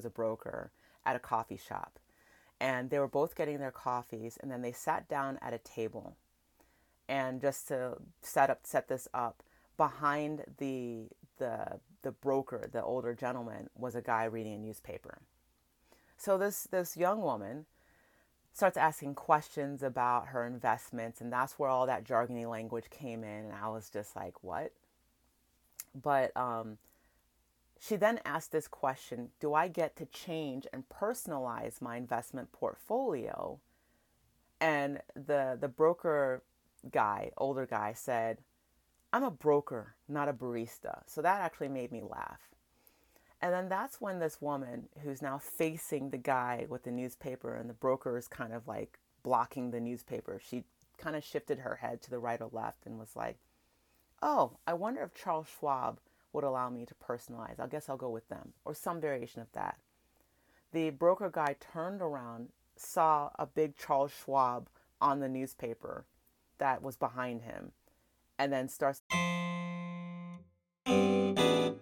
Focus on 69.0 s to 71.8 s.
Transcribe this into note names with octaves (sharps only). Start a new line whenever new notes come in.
F3 E5 C6
G2 B3 C4
A1 B2 D4 E4 G#4 B4